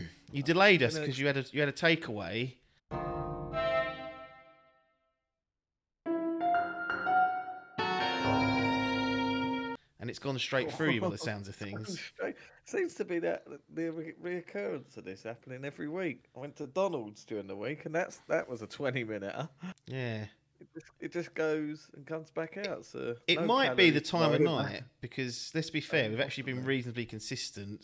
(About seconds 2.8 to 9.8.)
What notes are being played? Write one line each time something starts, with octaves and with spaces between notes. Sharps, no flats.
F1 C#2 D3 D#3 F3 D#4
C4 E5
E4
F5
F6
F6
F#5
F#3 F#4 A4 A5
C4 F4 A#4 C#5 D5 G5 G6
G#1 C#2 A2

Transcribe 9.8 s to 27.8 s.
and it's gone straight through you by the sounds of things. Seems to be that the re- reoccurrence of this happening every week. I went to Donald's during the week, and that's that was a twenty minute. Yeah, It just, it just goes and comes back out. So it no might be the calories time of night because let's be fair, we've actually been reasonably consistent.